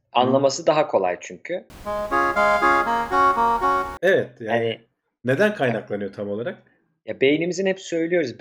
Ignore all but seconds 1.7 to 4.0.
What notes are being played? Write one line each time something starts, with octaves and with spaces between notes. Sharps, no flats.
G#3
C#4 F4 G#4
G#3 F5
C#4 F4 G#4
A#3
C#4 F#4
A#3
C#4 F#4